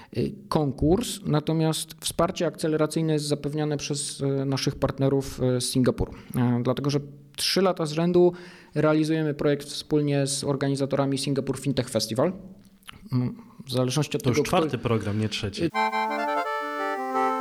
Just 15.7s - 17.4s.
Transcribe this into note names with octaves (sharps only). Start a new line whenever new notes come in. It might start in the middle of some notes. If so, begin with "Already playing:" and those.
A3 G5 C6
A3 G5 C6
D4 G5 C6
F5 A5
A4 D5 G5
C5 F5
A4 D5
D4
G4
C4
G4 A4